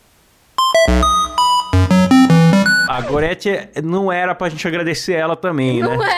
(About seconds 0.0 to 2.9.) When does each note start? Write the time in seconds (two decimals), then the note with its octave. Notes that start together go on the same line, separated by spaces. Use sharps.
0.58 C6
0.75 E5
0.88 B1
1.03 D#6
1.38 B5
1.73 F#2
1.91 F#3
2.11 C4
2.30 E3
2.53 G3
2.66 F#6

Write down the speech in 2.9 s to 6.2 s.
A Gorete não era pra gente agradecer ela também, Não né?